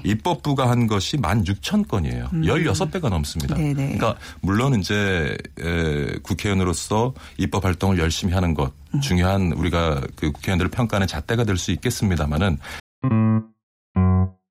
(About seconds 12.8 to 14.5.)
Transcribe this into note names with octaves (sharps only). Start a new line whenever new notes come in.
C3
A2
F#2